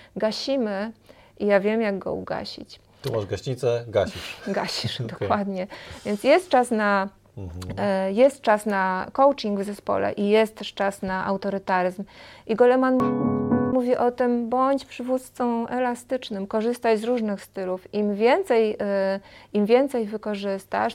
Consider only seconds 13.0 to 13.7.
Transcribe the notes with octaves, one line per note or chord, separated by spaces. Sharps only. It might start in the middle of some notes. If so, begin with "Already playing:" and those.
Already playing: C#3 G#3 B3 C#6
C#3 G#3 B3
C#3 G#3 B3